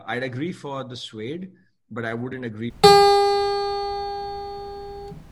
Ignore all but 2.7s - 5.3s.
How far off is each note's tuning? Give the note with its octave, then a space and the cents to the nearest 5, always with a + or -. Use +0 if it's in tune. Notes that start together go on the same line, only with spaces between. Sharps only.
G4 +45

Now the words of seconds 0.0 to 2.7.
I'd agree for the suede, but I wouldn't agree